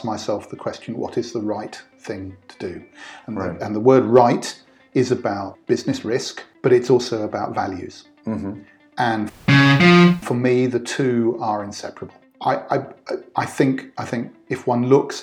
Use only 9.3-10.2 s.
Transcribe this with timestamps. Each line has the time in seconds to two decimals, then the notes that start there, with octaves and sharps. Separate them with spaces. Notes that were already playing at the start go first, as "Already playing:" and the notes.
9.49 C#3
9.80 F3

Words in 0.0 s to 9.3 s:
myself the question what is the right thing to do? And, right. the, and the word right is about business risk, but it's also about values. Mm-hmm. And